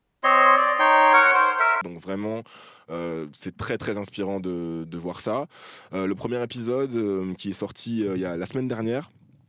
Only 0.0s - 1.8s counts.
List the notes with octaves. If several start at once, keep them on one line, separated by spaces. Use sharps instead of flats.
C4 C#5 D#5 C6
D5
D#4 C#5 G5 C6
A#4 C#5 F#5 C#6
C5
A#4 E5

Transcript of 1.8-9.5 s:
Donc vraiment, euh, c'est très très inspirant de, de voir ça. Euh, le premier épisode euh, qui est sorti euh, il y a la semaine dernière.